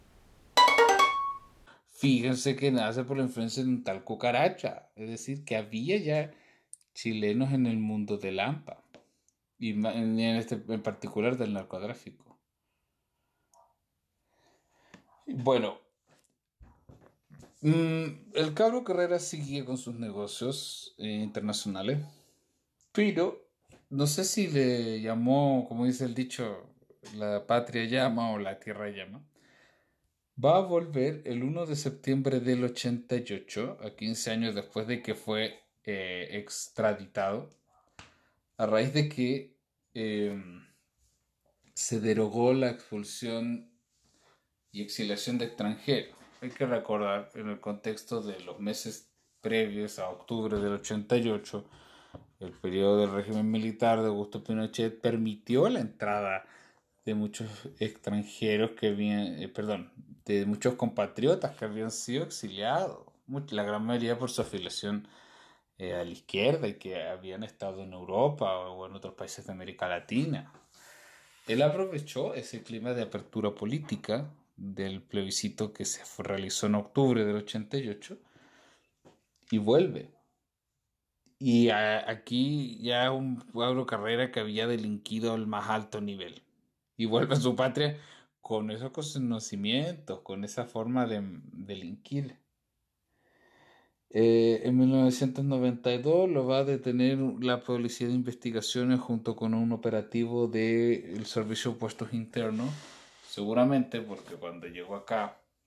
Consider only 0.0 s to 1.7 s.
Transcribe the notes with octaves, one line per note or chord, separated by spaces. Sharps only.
B5
C#6
A#4
G4
C#6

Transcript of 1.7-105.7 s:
fíjense que nace por la influencia de un tal cucaracha. Es decir, que había ya chilenos en el mundo del AMPA. Y en, este, en particular del narcotráfico. Bueno, mm, el cabro Carrera sigue con sus negocios eh, internacionales, pero no sé si le llamó, como dice el dicho, la patria llama o la tierra llama. Va a volver el 1 de septiembre del 88, a 15 años después de que fue eh, extraditado, a raíz de que em, se derogó la expulsión y exiliación de extranjeros. Hay que recordar en el contexto de los meses previos a octubre del 88, el periodo del régimen militar de Augusto Pinochet permitió la entrada de muchos extranjeros que habían, eh, perdón, de muchos compatriotas que habían sido exiliados, la gran mayoría por su afiliación eh, a la izquierda y que habían estado en Europa o en otros países de América Latina. Él aprovechó ese clima de apertura política del plebiscito que se realizó en octubre del 88 y vuelve. Y aquí ya un Pablo Carrera que había delinquido al más alto nivel. Y vuelve a su patria con esos conocimientos, con esa forma de delinquir. Eh, en 1992 lo va a detener la Policía de Investigaciones junto con un operativo del Servicio de Puestos Internos Seguramente porque cuando llegó acá,